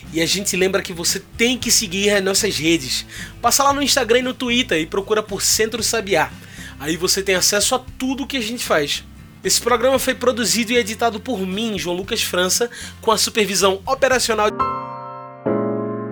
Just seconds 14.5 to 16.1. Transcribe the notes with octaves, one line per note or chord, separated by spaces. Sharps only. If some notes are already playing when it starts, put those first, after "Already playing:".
Already playing: C3 G3 A#3
C6 E6
A#2 G#3 C#4 E4